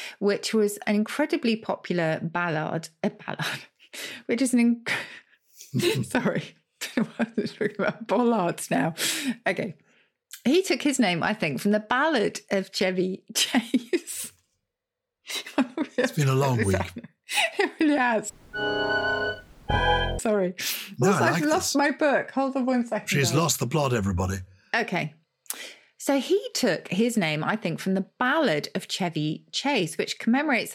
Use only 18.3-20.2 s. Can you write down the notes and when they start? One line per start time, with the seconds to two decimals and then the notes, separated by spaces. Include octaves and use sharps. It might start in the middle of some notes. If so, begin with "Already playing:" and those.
18.54 G2 C3 G#3 F#6
19.69 F1 B4 G5 G#5 G7